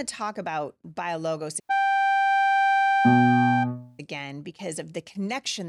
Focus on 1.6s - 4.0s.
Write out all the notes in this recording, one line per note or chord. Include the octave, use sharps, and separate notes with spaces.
G5
B2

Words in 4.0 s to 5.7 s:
again because of the connection